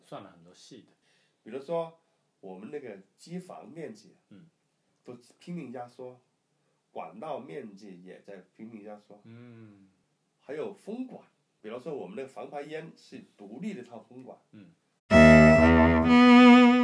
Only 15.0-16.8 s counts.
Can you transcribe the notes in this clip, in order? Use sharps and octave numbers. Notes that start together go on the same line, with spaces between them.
D#2 E5
E2
B3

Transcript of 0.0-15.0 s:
算了很多细的，比如说我们那个机房面积，嗯，都拼命压缩，管道面积也在拼命压缩，嗯，还有风管，比如说我们那个防排烟是独立的一套风管，嗯，